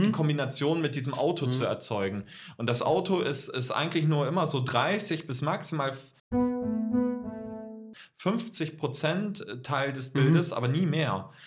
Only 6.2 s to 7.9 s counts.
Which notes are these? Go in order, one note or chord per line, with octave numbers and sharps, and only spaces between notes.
B3
A3
B3
A3